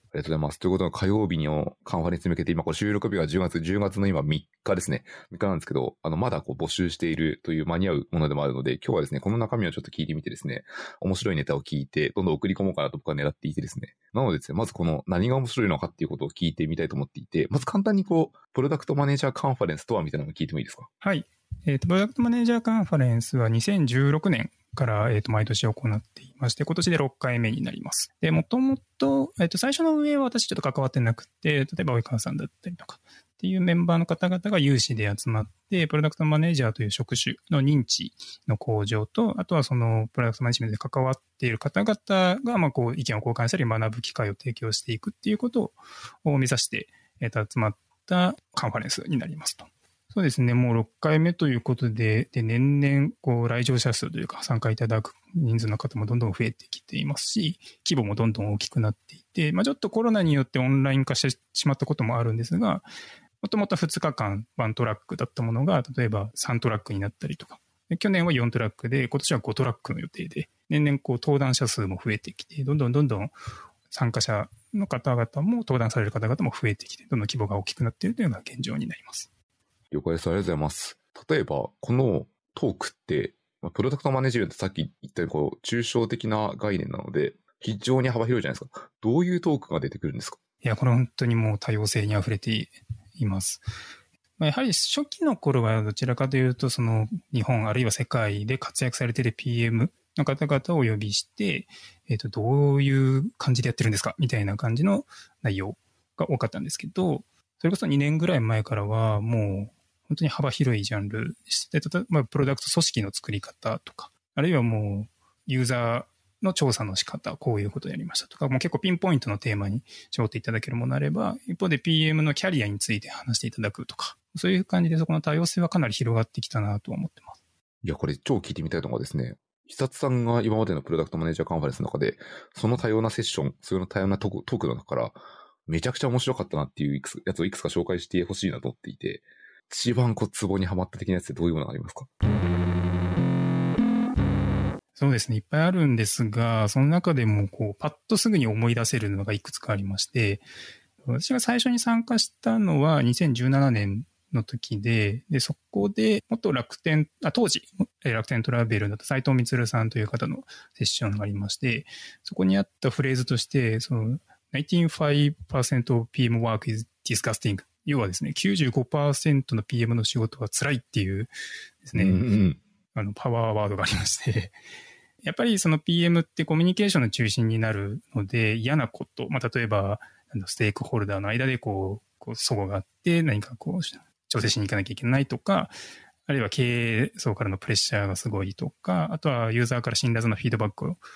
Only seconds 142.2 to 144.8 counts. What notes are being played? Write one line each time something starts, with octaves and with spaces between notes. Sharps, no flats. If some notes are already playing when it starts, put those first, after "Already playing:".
F#2 B2 G#3
F#2 F3
C3 F3
A3 C4
C#2 G2 C#3